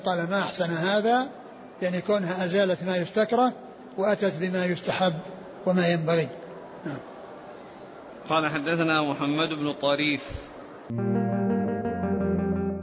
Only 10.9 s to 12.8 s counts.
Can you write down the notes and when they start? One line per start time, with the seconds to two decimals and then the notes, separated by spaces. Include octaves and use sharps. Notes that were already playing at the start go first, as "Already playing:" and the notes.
Already playing: A#2
10.98 G3
11.15 A#3
11.32 G3
11.50 G#2 A#3
11.68 A#3
11.85 F#2 A#3
12.03 G3
12.20 F2 G3
12.39 G3
12.56 G3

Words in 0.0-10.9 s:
قال ما أحسن هذا؟ يعني كونها أزالت ما يستكره وأتت بما يستحب وما ينبغي. نعم. قال حدثنا محمد بن طريف